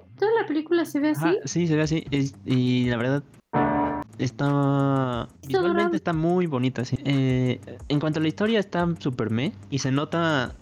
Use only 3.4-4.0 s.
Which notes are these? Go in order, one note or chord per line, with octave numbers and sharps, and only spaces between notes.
E1 D2 D3 A3 D4